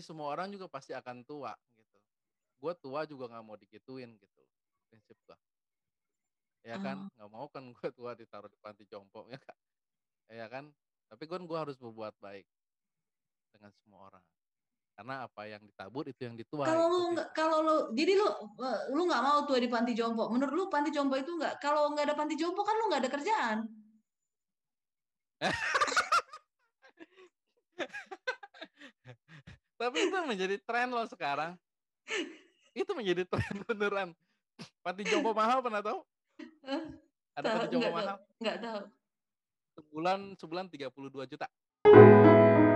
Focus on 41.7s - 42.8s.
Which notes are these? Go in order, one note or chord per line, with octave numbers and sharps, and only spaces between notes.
G#4
A2 G#3 B3 F#4
E4
D#4